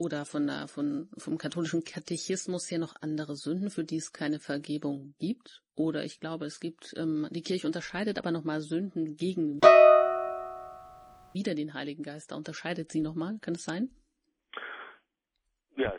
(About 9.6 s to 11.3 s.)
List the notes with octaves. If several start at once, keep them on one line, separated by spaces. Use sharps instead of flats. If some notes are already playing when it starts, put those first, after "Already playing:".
F#4 D#5 E5